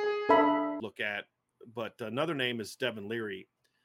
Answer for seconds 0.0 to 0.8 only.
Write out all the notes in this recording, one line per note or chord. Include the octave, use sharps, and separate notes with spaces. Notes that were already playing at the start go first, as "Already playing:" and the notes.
Already playing: G#4
D4 A4 E5 B5